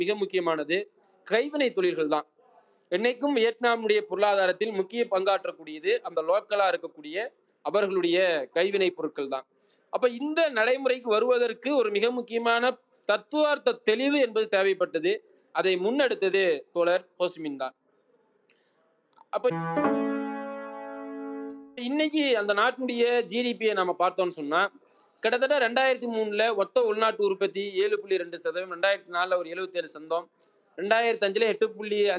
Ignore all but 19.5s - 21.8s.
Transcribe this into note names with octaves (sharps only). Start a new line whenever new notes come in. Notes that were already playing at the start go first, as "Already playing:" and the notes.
Already playing: E3
D4
A3 C#4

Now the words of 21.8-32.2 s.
இன்னைக்கு அந்த நாட்டினுடைய ஜிடிபியை நம்ம பார்த்தோம்னு சொன்னால் கிட்டத்தட்ட ரெண்டாயிரத்தி மூணில் ஒத்த உள்நாட்டு உற்பத்தி ஏழு புள்ளி ரெண்டு சதவீதம் ரெண்டாயிரத்தி நாலில் ஒரு எழுபத்தேழு சதம் ரெண்டாயிரத்தி அஞ்சில் எட்டு புள்ளி